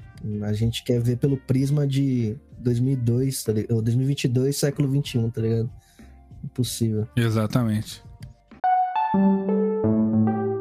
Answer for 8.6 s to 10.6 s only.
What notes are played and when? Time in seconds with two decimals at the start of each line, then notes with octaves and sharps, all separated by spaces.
8.64 F#5
8.96 A5
9.14 G3
9.49 A4
9.84 A2
10.13 A2
10.27 G4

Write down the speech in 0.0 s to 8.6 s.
A gente quer ver pelo prisma de 2002, tá ligado? 2022, século 21, tá ligado? Impossível. Exatamente.